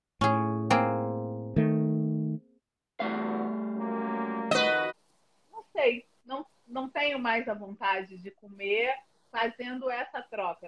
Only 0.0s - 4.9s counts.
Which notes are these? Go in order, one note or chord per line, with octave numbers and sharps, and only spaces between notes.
A2 C#4 G#4
A#3 C4 G#4
D#3 A3
E2 G3 A3 F#4 F5
C#2 F#2 A#3
F2 D#3 F#4 B4 D#5